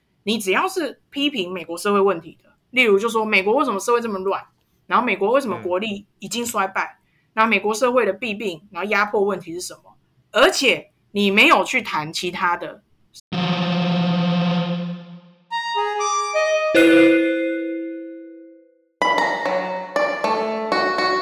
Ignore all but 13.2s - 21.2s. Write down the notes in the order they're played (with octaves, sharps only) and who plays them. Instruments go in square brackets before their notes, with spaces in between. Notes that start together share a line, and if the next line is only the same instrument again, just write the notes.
[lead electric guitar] F3 F#3
[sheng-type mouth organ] A#5
G#4
D6
D#5
[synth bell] E4 B4 C5 F#6 C7 D#7
[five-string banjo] B5
A#5
F#3
D5
A3
F#4
F#4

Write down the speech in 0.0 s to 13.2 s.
你只要是批评美国社会问题的，例如就说美国为什么社会这么乱，然后美国为什么国力已经衰败，然后美国社会的弊病，然后压迫问题是什么？而且你没有去谈其他的。